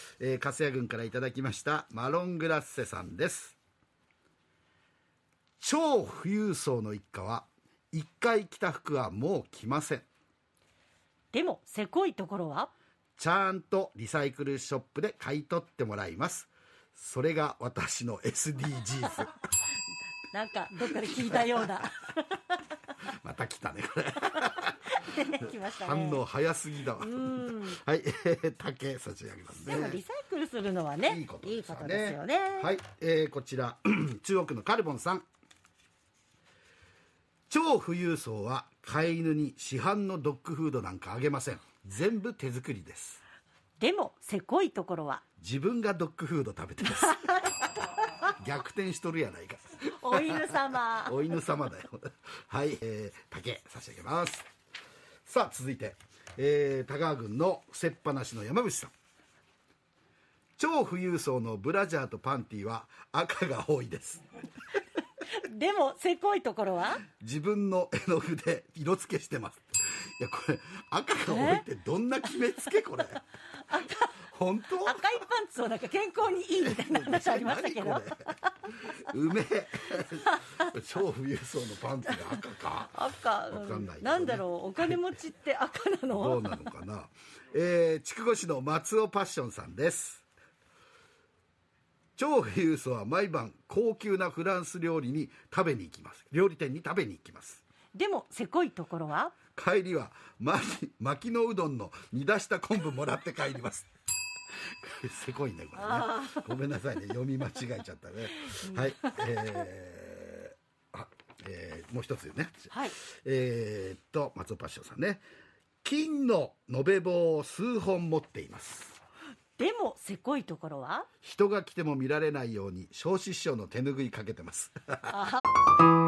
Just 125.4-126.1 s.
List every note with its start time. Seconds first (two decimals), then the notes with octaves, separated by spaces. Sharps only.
125.45 C6
125.55 C#6
125.67 D6
125.79 E3 D#6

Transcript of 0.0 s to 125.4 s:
えー、粕谷郡からいただきました。マロングラッセさんです。超富裕層の一家は一回着た服はもう着ません。でもせこいところは？ちゃんとリサイクルショップで買い取ってもらいます。それが私の SDGs なんかどっかで聞いたような。また来たねこれ。来ましたね。反応早すぎだわ。はい、えー、竹差し上げますね。でもリサイクルするのはねいいこといいことですよねよね。はい、えーこちら。中央区のカルボンさん。超富裕層は飼い犬に市販のドッグフードなんかあげません。全部手作りです。でもせこいところは。自分がドッグフード食べてます逆転しとるやないか。お犬様。お犬様だよ。はい、えー、竹差し上げます。さあ続いて、えー、田川郡の伏せっぱなしの山口さん。超富裕層のブラジャーとパンティは赤が多いです。でもせこいところは？自分の絵の具で色付けしてます。いやこれ赤が多いってどんな決めつけこれ本当？赤いパンツをなんか健康にいいみたいな話ありましたけど。何これ？梅。超富裕層のパンツが赤か？赤。わかんないね。なんだろう？お金持ちって赤などのうなのかな？えー、筑後市の松尾パッションさんです。超富裕層は毎晩高級なフランス料理に食べに行きます。料理店に食べに行きます。でもせこいところは？帰りは巻きのうどんの煮出した昆布もらって帰りますせこいねこれね。ごめんなさいね。読み間違えちゃったね。はい。えーあえーもう一つね。はい。えーっと松尾パッションさんね。金の延べ棒を数本持っています。でもせこいところは？人が来ても見られないように彰子師匠の手ぬぐいかけてます。